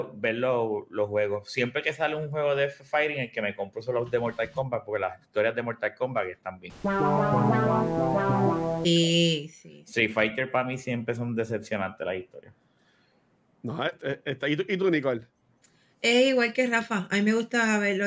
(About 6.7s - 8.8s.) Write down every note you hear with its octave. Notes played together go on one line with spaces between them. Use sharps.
G3
D3
G#3
B2
A3
E3
E3
C3
G3
B2
E3